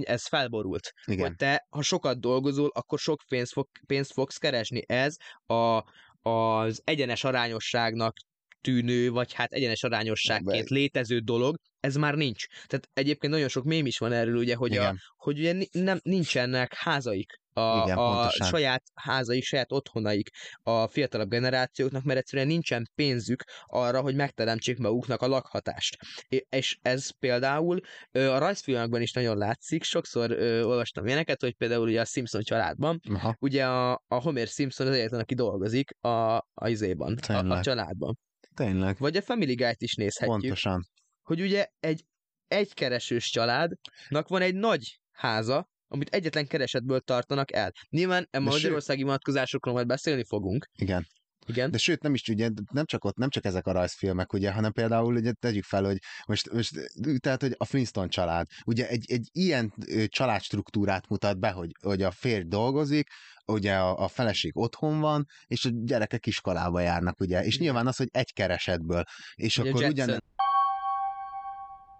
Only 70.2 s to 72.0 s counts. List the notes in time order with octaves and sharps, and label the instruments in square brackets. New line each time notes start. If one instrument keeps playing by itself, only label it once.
[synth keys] G5 C#6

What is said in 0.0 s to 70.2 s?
ez felborult. Igen. Hogy te, ha sokat dolgozol, akkor sok pénzt, fog, pénzt fogsz keresni. Ez a, az egyenes arányosságnak tűnő, vagy hát egyenes arányosságként létező dolog, ez már nincs. Tehát egyébként nagyon sok mém is van erről, ugye, hogy, a, hogy ugye nem, nincsenek házaik, a, Igen, a pontosan. saját házaik, saját otthonaik a fiatalabb generációknak, mert egyszerűen nincsen pénzük arra, hogy megteremtsék maguknak a lakhatást. És ez például a rajzfilmekben is nagyon látszik, sokszor ö, olvastam ilyeneket, hogy például ugye a Simpson családban, Aha, ugye a, a Homer Simpson az egyetlen, aki dolgozik a, a izéban, a, a családban. Tényleg, Vagy a Family Guy-t is nézhetjük pontosan. hogy ugye egy egykeresős családnak van egy nagy háza, amit egyetlen keresetből tartanak el. Nyilván a sőt- magyarországi vonatkozásokról majd beszélni fogunk. Igen. Igen. De sőt, nem is ugye, nem csak ott, nem csak ezek a rajzfilmek, ugye, hanem például ugye tegyük fel, hogy most, most tehát, hogy a Flintstone család, ugye egy, egy ilyen családstruktúrát mutat be, hogy, hogy a férj dolgozik, ugye a, a feleség otthon van, és a gyerekek iskolába járnak, ugye, és nyilván az, hogy egy keresetből, és a akkor ugyan,